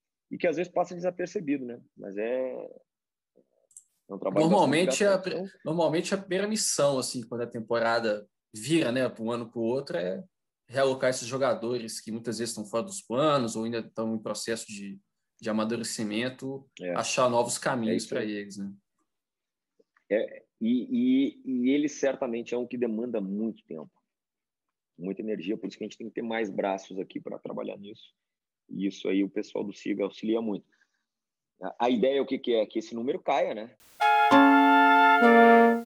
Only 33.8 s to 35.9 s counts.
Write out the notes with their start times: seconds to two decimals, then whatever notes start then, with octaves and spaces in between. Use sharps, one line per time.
34.01 A4 F5 G#5
34.31 C#4 A5 C6
35.22 A#3 D5